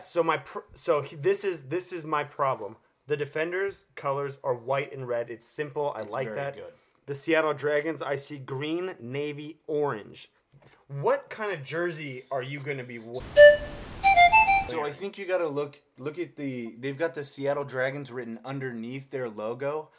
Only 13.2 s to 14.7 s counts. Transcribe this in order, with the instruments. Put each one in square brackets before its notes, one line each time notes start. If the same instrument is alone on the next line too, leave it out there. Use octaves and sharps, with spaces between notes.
[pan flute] D5
G5
F5
A5
G5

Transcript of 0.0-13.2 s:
So my pr- so this is this is my problem. The defenders colors are white and red. It's simple. I It's like very that. good. The Seattle Dragons, I see green, navy, orange. What kind of jersey are you going to be wearing?